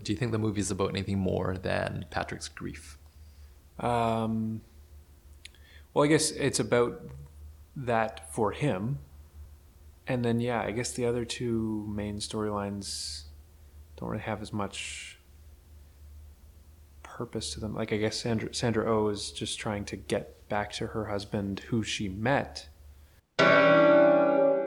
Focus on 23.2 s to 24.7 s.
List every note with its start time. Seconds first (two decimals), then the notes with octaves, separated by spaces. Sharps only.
23.39 E3 G3 C#4 D4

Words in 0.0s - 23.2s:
Do you think the movie's about anything more than Patrick's grief? Um, well, I guess it's about that for him. And then, yeah, I guess the other two main storylines don't really have as much purpose to them. Like, I guess Sandra, Sandra O is just trying to get back to her husband, who she met